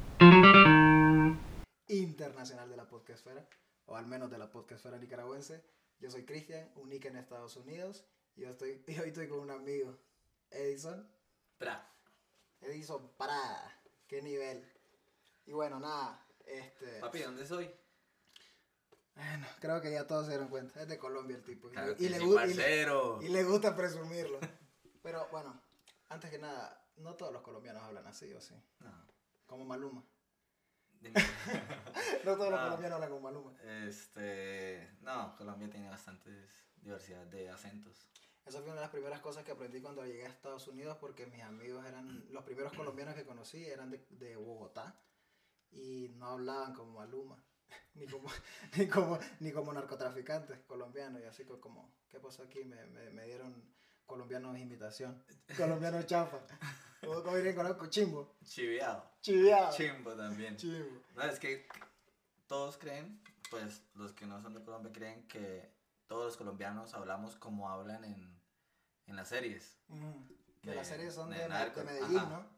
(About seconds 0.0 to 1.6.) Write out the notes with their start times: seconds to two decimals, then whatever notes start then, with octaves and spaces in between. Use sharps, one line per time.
0.21 F3
0.32 F#3
0.43 G3
0.54 G3
0.65 D#3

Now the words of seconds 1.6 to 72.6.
internacional de la podcastfera, o al menos de la podcastfera nicaragüense. Yo soy Cristian, Unica en Estados Unidos, y, yo estoy, y hoy estoy con un amigo, Edison. Espera, Edison Parada, qué nivel. Y bueno, nada, este... papi, ¿dónde soy? Bueno, creo que ya todos se dieron cuenta, es de Colombia el tipo. Claro y, le, sí, gu- y le- parcero. y le gusta presumirlo. Pero bueno, antes que nada, no todos los colombianos hablan así, ¿o sí? No, Como Maluma. No todos los No. colombianos hablan como Maluma. este, no, Colombia tiene bastantes diversidad de acentos. Esa fue una de las primeras cosas que aprendí cuando llegué a Estados Unidos porque mis amigos eran, los primeros colombianos que conocí eran de, de Bogotá y no hablaban como Maluma, ni como, ni como, ni como narcotraficantes colombianos y así co- como, ¿qué pasó aquí? Me, me, me dieron colombianos imitación, colombianos chafa, como, como dirían conozco, chimbo, Chiviado. chiviado, Chimbo también. chimbo. No, es que todos creen, pues los que no son de Colombia creen que todos los colombianos hablamos como hablan en, en las series. Ujú. Que De- las series son de de, narcos, de Medellín, ajá, ¿no?